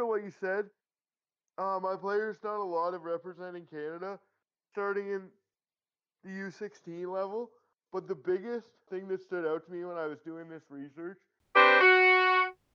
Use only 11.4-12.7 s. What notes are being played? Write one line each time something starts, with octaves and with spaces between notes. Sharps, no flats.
C4 D4 G4 B4 C5
F#4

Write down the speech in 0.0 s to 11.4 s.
to what you said, uh, my player's done a lot of representing Canada, starting in the U16 level. But the biggest thing that stood out to me when I was doing this research